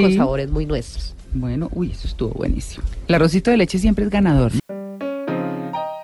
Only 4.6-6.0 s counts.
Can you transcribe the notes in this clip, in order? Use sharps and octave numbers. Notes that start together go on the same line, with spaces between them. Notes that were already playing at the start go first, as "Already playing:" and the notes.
G3
C#4
C#3 F3 C4 D#4
D#5 G5 A#5